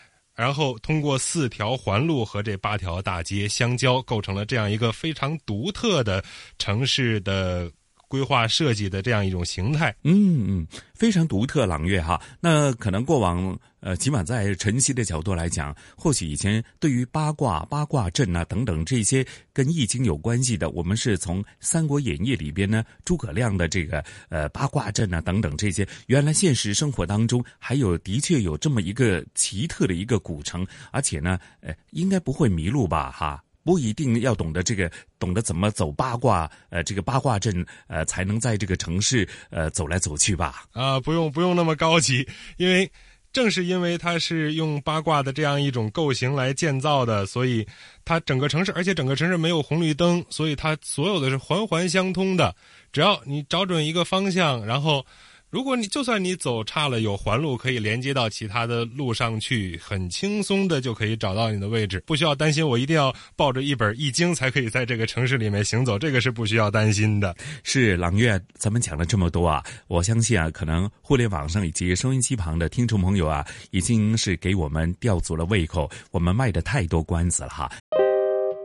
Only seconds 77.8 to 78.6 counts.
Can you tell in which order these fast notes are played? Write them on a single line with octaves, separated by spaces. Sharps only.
D#5 C5 G4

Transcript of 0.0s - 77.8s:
然后通过四条环路和这八条大街相交，构成了这样一个非常独特的城市的。规划设计的这样一种形态，嗯嗯，非常独特朗月哈。那可能过往呃，起码在晨曦的角度来讲，或许以前对于八卦、八卦阵啊等等这些跟易经有关系的，我们是从《三国演义》里边呢，诸葛亮的这个呃八卦阵啊等等这些，原来现实生活当中还有的确有这么一个奇特的一个古城，而且呢，呃，应该不会迷路吧哈。不一定要懂得这个，懂得怎么走八卦，呃，这个八卦阵，呃，才能在这个城市，呃，走来走去吧？啊，不用，不用那么高级，因为正是因为它是用八卦的这样一种构型来建造的，所以它整个城市，而且整个城市没有红绿灯，所以它所有的是环环相通的。只要你找准一个方向，然后。如果你就算你走差了，有环路可以连接到其他的路上去，很轻松的就可以找到你的位置，不需要担心我一定要抱着一本《易经》才可以在这个城市里面行走，这个是不需要担心的。是朗月，咱们讲了这么多啊，我相信啊，可能互联网上以及收音机旁的听众朋友啊，已经是给我们吊足了胃口，我们卖的太多关子了哈。